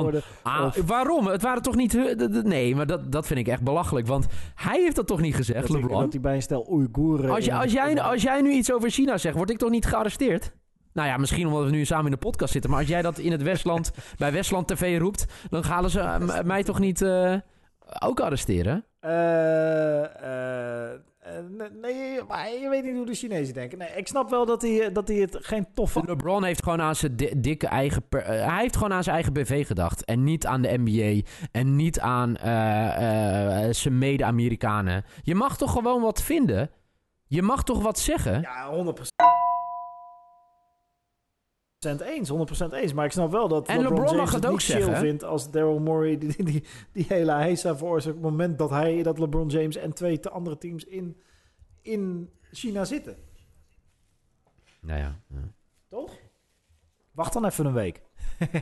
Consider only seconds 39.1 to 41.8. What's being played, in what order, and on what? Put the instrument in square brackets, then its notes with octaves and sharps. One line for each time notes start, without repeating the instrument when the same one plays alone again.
[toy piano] F5 B5